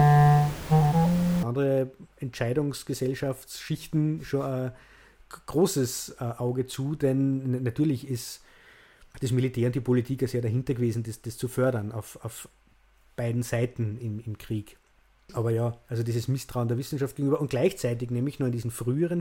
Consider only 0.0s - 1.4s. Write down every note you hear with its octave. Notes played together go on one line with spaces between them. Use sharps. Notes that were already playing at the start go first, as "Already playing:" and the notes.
Already playing: D3
D#3
D3
E3
F3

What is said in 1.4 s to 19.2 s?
andere Entscheidungsgesellschaftsschichten schon ein großes äh, Auge zu, denn natürlich ist das Militär und die Politik ja sehr dahinter gewesen, das, das zu fördern auf, auf beiden Seiten im, im Krieg. Aber ja, also dieses Misstrauen der Wissenschaft gegenüber und gleichzeitig nämlich nur in diesen früheren